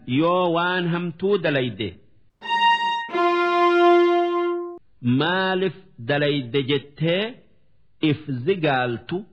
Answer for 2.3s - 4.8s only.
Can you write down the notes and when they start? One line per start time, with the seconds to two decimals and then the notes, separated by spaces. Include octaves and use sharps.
2.45 A#5
3.12 F4